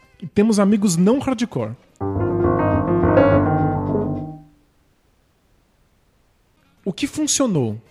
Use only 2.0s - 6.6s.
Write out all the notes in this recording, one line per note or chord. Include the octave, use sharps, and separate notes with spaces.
G2 G4
G#1 F4
F3
F4
G#1
G2 D#4
G#1
F3
G#1 D#4
G2 C#4
G1
D#3
G1
G2
G1
G#3
D#3